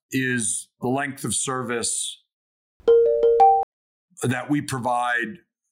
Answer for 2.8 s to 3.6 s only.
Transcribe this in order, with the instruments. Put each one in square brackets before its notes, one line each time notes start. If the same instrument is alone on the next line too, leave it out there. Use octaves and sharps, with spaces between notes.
[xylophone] A#4
D5
A#4
G5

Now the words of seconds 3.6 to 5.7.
that we provide